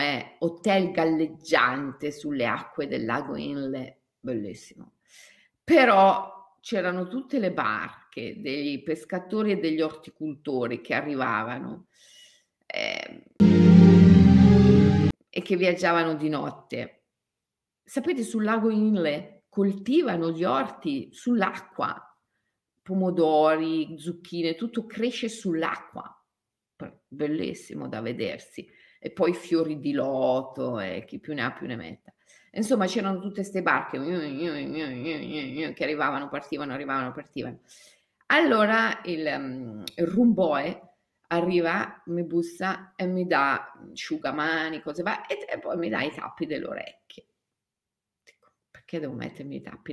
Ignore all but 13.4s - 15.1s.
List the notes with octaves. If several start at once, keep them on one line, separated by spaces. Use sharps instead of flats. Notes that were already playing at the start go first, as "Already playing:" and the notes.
Already playing: G2 F3 G#3 A#4
G4
F2 C3 G3 G4
G#4
G2 D#3 G3 G#4